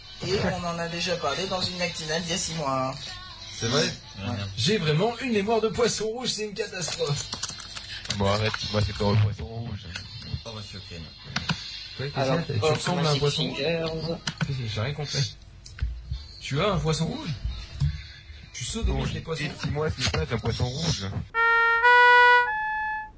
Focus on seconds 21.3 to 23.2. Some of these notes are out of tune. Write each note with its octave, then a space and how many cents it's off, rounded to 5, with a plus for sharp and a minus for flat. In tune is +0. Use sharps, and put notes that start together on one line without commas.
A#4 -15
B4 -15
A5 -35